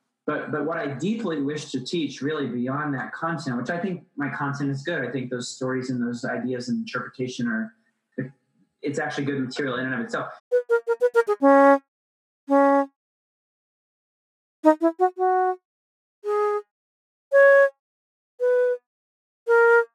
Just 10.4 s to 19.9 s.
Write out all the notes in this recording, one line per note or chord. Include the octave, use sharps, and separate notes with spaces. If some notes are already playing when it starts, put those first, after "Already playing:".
B4
A#4
A#4
B4
A#4
G#4
C#4
C#4
D#4
E4
F#4
F#4
G#4
C#5
B4
A#4